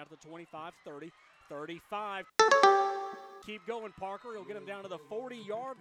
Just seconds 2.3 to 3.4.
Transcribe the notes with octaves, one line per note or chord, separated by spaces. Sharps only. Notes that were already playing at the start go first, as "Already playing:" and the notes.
A4
C#5
G4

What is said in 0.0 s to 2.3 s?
it out to the 25 30. 35.